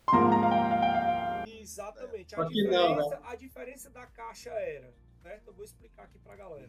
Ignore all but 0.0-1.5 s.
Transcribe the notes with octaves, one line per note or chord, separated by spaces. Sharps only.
C6
G#2 F3 A#3 A#5
A#5
F5
G5
F5
G5
F5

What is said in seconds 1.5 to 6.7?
Exatamente. A, diferença, não, né? a diferença da caixa era certo? Eu vou explicar aqui pra galera.